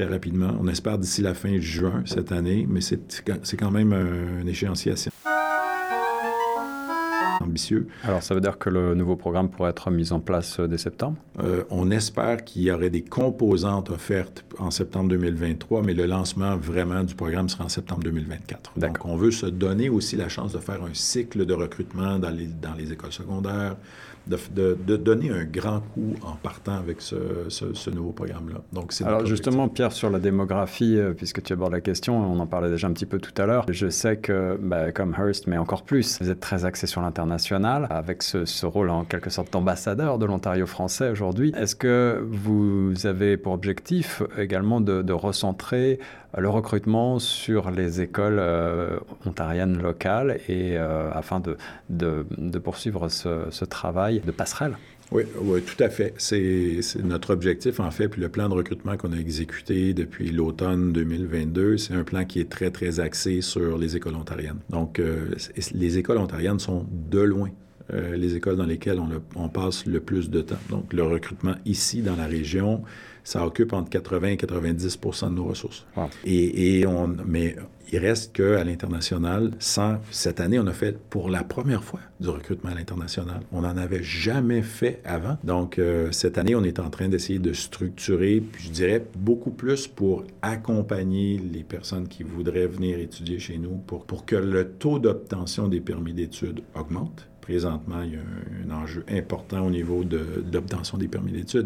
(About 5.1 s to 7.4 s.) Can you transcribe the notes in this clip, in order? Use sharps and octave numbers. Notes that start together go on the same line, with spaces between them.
D#4 F#5
G5
F#5
F#4 G5
F#5
A#3 G5
G5
G#5
G#5
A#3 A5
B5
C#4
E4
A5
F#3 A#5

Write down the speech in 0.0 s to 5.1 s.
rapidement. On espère d'ici la fin juin cette année, mais c'est quand même un, échéancier assez